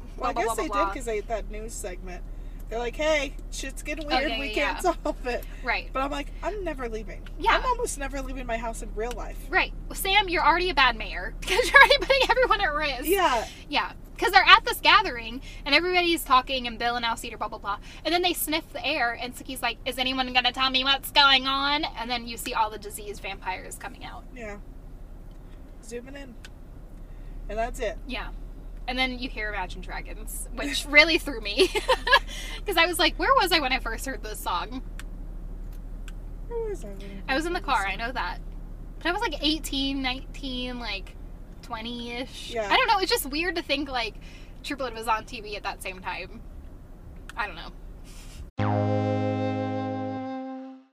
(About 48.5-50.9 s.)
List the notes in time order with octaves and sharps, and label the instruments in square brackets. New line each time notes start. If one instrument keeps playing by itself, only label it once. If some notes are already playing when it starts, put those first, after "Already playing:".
[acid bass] G#2 [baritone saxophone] C4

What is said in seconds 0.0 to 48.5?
Well, I blah, guess blah, they blah, did because they had that news segment. They're like, "Hey, shit's getting weird. yeah, we yeah, can't yeah. solve it." Right. But I'm like, I'm never leaving. Yeah. I'm almost never leaving my house in real life. Right. Well, Sam, you're already a bad mayor because you're already putting everyone at risk. Yeah, Yeah, because they're at this gathering and everybody's talking and Bill and Alcide are blah blah blah, and then they sniff the air and Sookie's like, "Is anyone gonna tell me what's going on?" And then you see all the diseased vampires coming out. yeah. Zooming in, and that's it. Yeah, and then you hear Imagine Dragons, which really threw me because I was like, "Where was I when I first heard this song?" Where was I? I was in the car. I know that, but I was like 18, 19, like 20 ish. Yeah. I don't know. It's just weird to think like True Blood was on TV at that same time. I don't know.